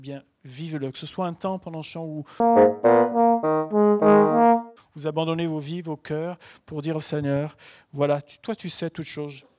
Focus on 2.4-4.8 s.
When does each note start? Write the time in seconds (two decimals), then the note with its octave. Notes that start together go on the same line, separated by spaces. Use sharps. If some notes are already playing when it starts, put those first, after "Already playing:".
Already playing: A#3
2.56 G#2
2.85 A#2 B3
3.14 A#3
3.43 D#3
3.73 G#3
4.02 D#3 G#3
4.32 A#3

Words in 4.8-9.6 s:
vous abandonnez vos vies, vos cœurs, pour dire au Seigneur, voilà, toi tu sais toutes choses.